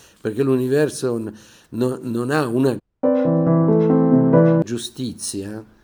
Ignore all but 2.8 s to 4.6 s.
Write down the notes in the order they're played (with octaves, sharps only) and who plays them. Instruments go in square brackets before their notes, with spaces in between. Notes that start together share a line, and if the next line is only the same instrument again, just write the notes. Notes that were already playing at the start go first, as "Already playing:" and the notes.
[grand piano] C4 B4 D5
E3
E3
A3
C4
C3
E3 B4 D5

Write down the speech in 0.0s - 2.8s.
perché l'universo no, non ha una